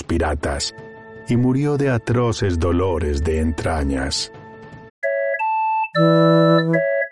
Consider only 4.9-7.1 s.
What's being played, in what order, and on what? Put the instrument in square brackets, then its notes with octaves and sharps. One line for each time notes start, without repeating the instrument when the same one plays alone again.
[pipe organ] C#5 E5
A5
[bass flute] E3 [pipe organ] D5 E6
[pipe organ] C#5 E5